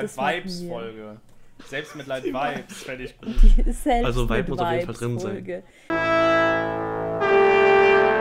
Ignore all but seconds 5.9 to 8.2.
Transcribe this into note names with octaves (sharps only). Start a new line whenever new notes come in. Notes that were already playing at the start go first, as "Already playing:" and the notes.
Already playing: A1 A2 E3 E4
C2 A#2 A3 G4